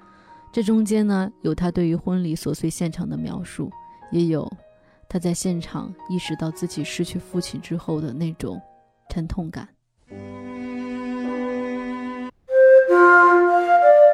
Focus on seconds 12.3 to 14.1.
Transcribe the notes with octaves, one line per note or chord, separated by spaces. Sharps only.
C5
F4
F5
D5